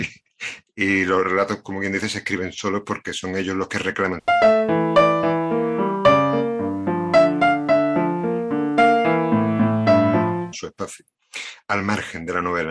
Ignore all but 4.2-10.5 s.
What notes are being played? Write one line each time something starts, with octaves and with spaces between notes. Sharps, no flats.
F5
A3 E5
E3
E3 D5
E3
A#3
G3
C#3 D5
A#3
G2
F3
D3 E5
D3 F5
D3 E5
F3
A#3
D3
A#3 F5
E3
A2
A2
G2 E5
F3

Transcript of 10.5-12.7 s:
su espacio, al margen de la novela.